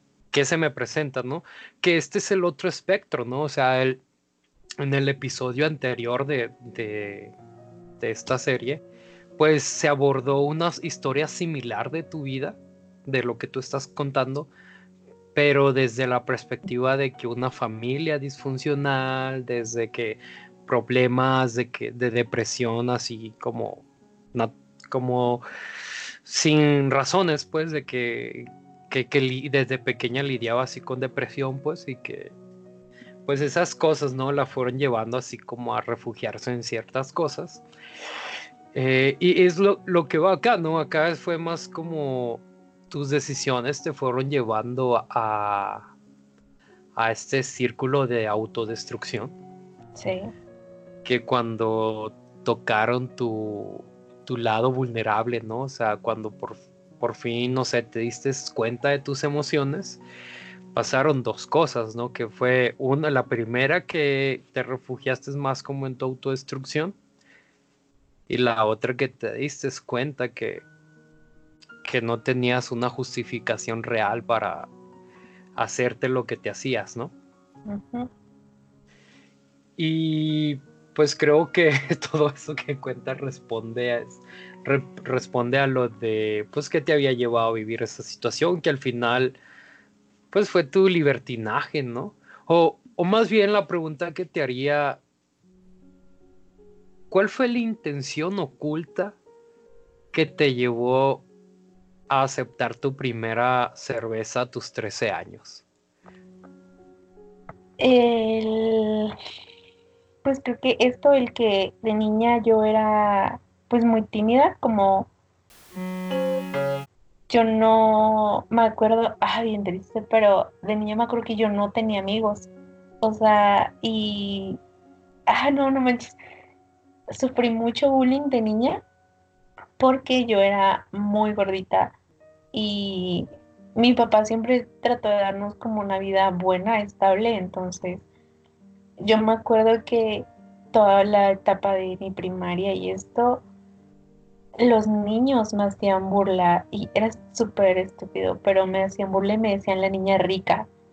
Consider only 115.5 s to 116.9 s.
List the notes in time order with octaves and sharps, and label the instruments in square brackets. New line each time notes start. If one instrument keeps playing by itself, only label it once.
[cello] F#3
[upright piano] C#4 F#7 [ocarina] C5
[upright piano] C#3 [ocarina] C#5